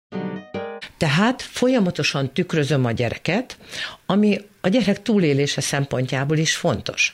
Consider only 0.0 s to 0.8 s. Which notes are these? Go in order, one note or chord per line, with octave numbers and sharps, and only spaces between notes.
B2 D3 D#3 F#3 G3 C4
D#5
G#3 A#4 D5 G5